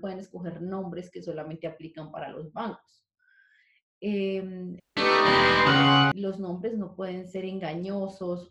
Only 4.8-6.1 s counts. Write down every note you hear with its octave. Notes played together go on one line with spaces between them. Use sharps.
A3 D4 D#4 G4 B4 B6
F1 G#3 C4 D5 B5
C#3 F#5 G5 C6 F6